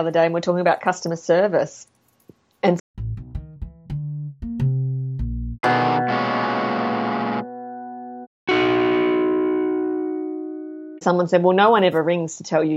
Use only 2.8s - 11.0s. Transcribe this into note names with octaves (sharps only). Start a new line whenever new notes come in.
A1
B1
D#3
E3
D3
A#3
C3
A#1
B2 D3 D#3 G#4
A#2 G#3 C#4
D#4 F#4